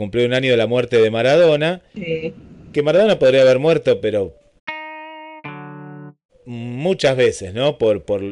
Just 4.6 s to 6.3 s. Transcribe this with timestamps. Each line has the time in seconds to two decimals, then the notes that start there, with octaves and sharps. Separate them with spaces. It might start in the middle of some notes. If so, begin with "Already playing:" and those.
4.68 D#4
5.45 D3 F#3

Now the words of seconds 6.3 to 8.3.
muchas veces, ¿no? Por, por